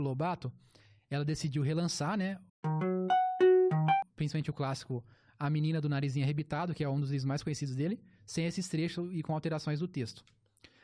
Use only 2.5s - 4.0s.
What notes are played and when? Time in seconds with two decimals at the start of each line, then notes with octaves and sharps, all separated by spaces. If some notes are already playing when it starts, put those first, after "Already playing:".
2.64 D#3
2.81 F#3
3.10 F#5
3.40 F#4
3.71 D#3
3.88 G5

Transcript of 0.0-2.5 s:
Lobato, ela decidiu relançar, né?